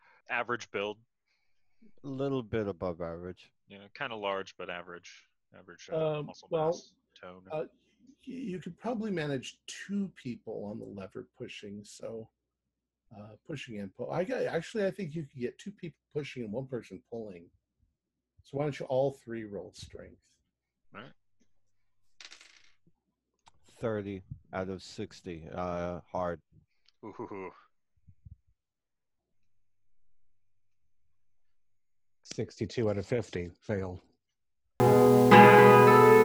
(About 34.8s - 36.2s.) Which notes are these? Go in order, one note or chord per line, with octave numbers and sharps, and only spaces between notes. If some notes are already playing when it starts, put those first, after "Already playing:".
Already playing: B2 G#3
B2 G#3 B4
B4
A4